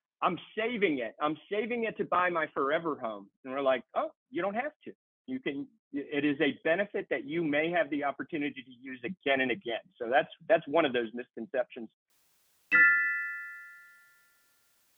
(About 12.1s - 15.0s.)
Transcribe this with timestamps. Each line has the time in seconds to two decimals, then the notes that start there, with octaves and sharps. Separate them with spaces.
12.72 F6 A6 B6 E7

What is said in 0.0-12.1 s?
I'm saving it. I'm saving it to buy my forever home. And we're like, oh, you don't have to. You can, it is a benefit that you may have the opportunity to use again and again. So that's that's one of those misconceptions